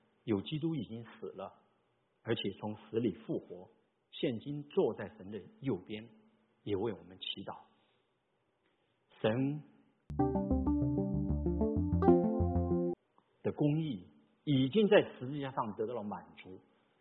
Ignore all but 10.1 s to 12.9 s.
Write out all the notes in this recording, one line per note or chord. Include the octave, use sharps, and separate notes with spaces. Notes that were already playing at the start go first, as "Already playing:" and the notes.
Already playing: D2
C3 D4 G4
G3 D4
D2 C4
D2 D4
C3
G3
D2
D2
F3
A3
F2
F2
G4
F3 C4 F4
A3
F2
F2
F3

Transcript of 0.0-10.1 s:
有基督已经死了，而且从死里复活，现今坐在神的右边，也为我们祈祷。神